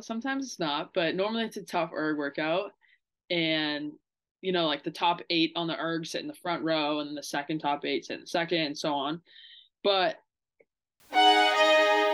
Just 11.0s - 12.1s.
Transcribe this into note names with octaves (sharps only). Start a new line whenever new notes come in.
D#4 G#4 F#5
D#5